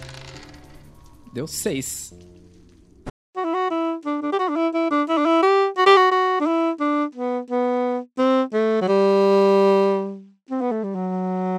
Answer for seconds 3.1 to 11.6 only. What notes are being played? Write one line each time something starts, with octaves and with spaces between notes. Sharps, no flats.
F#4
E4
F#4
E4
D4
D4
G4
F#4
D4
E4
E4
D4
E4
D4
E4
G4
F#4
G4
F#4
F#4
D4
E4
D4
B3
B3
C4
A3
F#3
G3
C4
B3
A3
G3
F#3